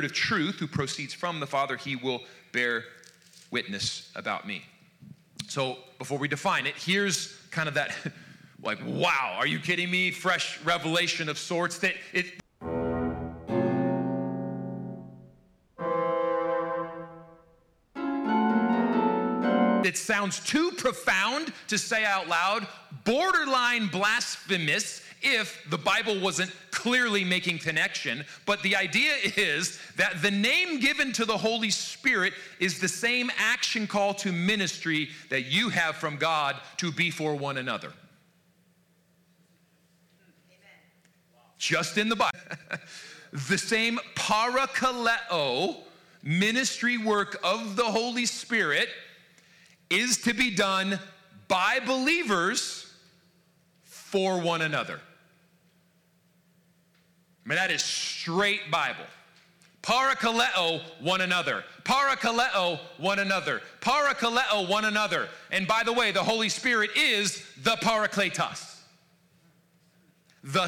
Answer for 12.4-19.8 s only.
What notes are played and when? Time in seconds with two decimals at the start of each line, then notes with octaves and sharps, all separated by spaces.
12.61 B1 E2
13.47 A2 C3 F#3 B3 F4
15.79 E3 C5
17.95 C#4 E4 F4
18.24 A3 F4 F#4 F#5
18.49 F#3 A#3
18.69 E2 A#5
18.92 F#3 B3 E4 A4
19.42 F#2 G3 A#3 C5 F#5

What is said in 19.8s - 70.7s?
it sounds too profound to say out loud, borderline blasphemous if the Bible wasn't clearly making connection. But the idea is that the name given to the Holy Spirit is the same action call to ministry that you have from God to be for one another. Just in the Bible. the same parakaleo ministry work of the Holy Spirit is to be done by believers for one another. I mean, that is straight Bible. Parakaleo one another. Parakaleo one another. Parakaleo one another. And by the way, the Holy Spirit is the Parakletos. The